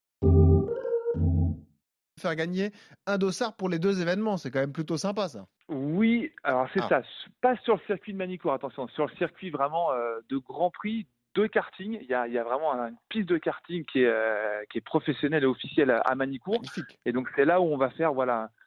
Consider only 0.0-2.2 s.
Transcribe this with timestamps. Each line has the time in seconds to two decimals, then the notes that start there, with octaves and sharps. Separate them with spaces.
0.22 F2 D#3 A3 C4 G4
0.68 A#4
0.76 C5
0.84 A#4
1.14 F2 D#3 A3 C4